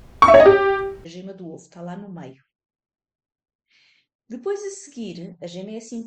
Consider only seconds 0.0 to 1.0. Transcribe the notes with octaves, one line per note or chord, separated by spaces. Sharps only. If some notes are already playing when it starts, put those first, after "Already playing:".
C#6
E5
C#5
D#5
G4